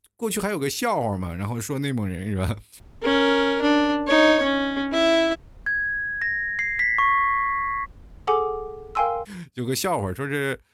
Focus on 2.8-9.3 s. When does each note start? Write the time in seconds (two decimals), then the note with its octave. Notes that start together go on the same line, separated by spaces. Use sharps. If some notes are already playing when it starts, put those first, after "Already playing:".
3.02 C#4 A#4
3.62 D4
4.07 D#4 C#5
4.43 C#4
4.92 E4 E5
5.66 G#6
6.22 A#6
6.59 C7
6.79 B6
6.98 C#6
8.27 G#4 A4 F#5 G#5 D6
8.95 A#4 F5 G5 G#5 C6 E6